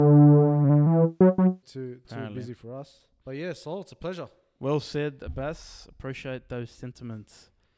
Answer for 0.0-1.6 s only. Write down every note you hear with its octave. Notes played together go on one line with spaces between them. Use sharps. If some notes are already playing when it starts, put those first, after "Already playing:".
Already playing: D3
C#3
D3
E3
F#3
F#3